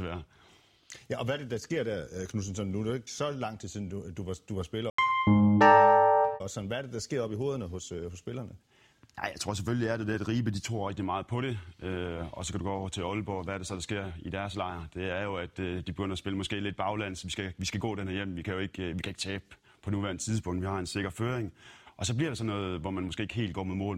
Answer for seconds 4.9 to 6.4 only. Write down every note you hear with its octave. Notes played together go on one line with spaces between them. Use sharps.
C6
G#2
A4 D5 G5 A5 A#5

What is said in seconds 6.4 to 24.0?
Og sådan, hvad er det, der sker op i hovederne hos, hos spillerne? Nej, jeg tror selvfølgelig er det det, at Ribe de tror rigtig meget på det. Øh, og så kan du gå over til Aalborg. Hvad er det så, der sker i deres lejr? Det er jo, at øh, de begynder at spille måske lidt baglands. Vi skal, vi skal gå den her hjem. Vi kan jo ikke, øh, vi kan ikke tabe på nuværende tidspunkt. Vi har en sikker føring. Og så bliver der sådan noget, hvor man måske ikke helt går med mål.